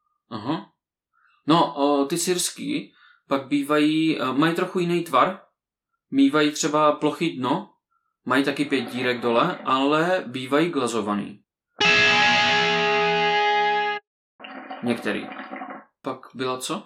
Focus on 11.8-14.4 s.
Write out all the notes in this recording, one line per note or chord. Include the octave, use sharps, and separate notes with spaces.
G#4 E5